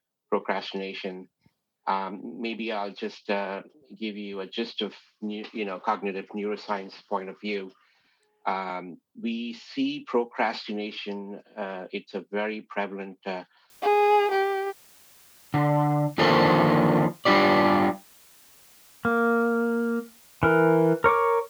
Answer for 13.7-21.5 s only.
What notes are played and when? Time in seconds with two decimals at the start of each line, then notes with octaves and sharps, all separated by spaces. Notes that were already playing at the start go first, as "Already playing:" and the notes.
13.82 G#4
14.31 G4
15.54 D3
16.18 D3 D#3 F3 A#3 A4 C5
17.25 G3 D4 F4 G4 D5
19.05 A#3
20.43 E3 A#4
21.04 A#4 C#5 C#6 D6